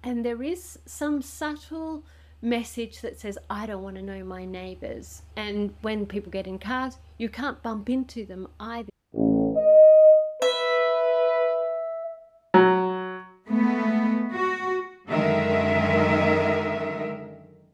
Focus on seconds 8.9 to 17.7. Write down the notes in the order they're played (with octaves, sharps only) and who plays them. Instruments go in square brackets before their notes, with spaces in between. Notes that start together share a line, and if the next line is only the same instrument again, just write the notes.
[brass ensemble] A1
D#5
[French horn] B4 [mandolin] E5
[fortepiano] F#3
[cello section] G#3 A3 B3
F#4
F#2 D3 D#3 G#3 A#4 E5